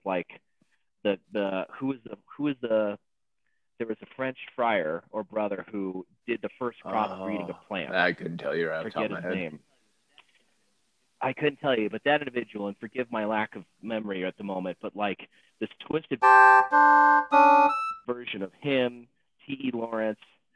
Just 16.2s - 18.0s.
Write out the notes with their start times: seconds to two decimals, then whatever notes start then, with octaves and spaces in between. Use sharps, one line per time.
16.22 G4 C5 G5 A5
16.72 D4 C5
17.32 C#4 D4 D#6
17.69 E6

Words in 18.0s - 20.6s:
version of him, T. E. Lawrence,